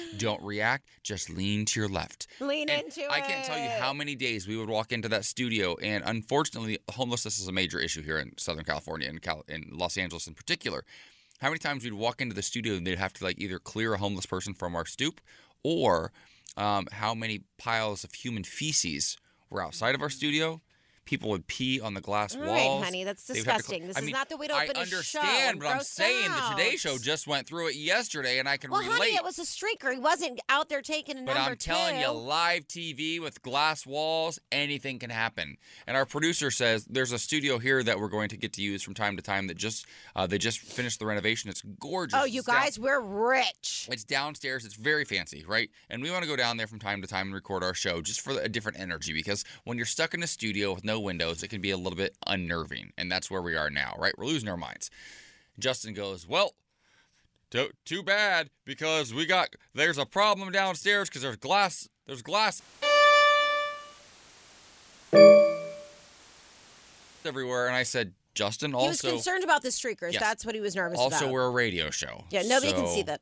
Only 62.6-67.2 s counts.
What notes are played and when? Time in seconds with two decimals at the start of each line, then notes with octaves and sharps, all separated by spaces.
62.82 D5
65.13 E3 G#3 D5 C#6 D7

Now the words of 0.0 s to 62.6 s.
Don't react. Just lean to your left. Lean And into I can't tell you how many days we would walk into that studio, and unfortunately, homelessness is a major issue here in Southern California and Cal- in Los Angeles in particular. How many times we'd walk into the studio and they'd have to like either clear a homeless person from our stoop, or um, how many piles of human feces were outside of our studio. People would pee on the glass All right, walls. honey, that's They would have to disgusting. cl- This I is mean, not the way to open a show I understand, but I'm gross saying the Today. Show just went through it yesterday, and I can Well, relate. honey, it was a streaker. He wasn't out there taking a But number I'm telling two. you, live TV with glass walls, anything can happen. And our producer says there's a studio here that we're going to get to use from time to time. That just uh, they just finished the renovation. It's gorgeous. Oh, you It's down- guys, we're rich. it's downstairs. It's very fancy, right? And we want to go down there from time to time and record our show just for a different energy because when you're stuck in a studio with no windows, it can be a little bit unnerving. And that's where we are now, right? We're losing our minds. Justin goes, Well, too, too bad because we got there's a problem downstairs because there's glass there's glass